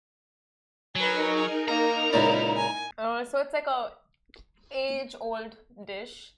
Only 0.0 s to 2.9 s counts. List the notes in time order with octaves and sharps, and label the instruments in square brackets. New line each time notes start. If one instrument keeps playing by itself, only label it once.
[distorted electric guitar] F#3 [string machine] D#4 A#4 [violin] B4 G#5
[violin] G#4
[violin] A#3 [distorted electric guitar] A#5
[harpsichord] C#2 A#2 D5 [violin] E4
[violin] G#5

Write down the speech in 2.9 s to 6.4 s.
Uh, so it's like a age-old dish.